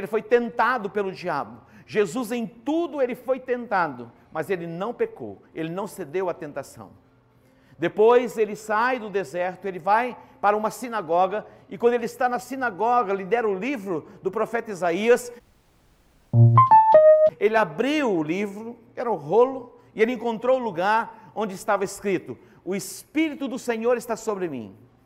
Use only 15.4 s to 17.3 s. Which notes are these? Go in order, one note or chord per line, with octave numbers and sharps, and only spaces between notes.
A#2
C6
A5
D#5